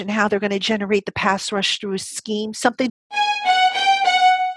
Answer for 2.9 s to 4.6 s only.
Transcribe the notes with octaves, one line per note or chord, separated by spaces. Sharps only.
G#5
F#5
G5
F#5